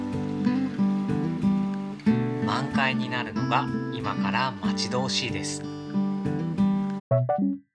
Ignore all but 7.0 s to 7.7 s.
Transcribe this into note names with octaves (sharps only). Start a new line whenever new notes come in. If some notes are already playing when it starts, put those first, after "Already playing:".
B2 C#5 E5
D5 F#5
G3 C#4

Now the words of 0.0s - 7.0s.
満開になるのが今から待ち遠しいです。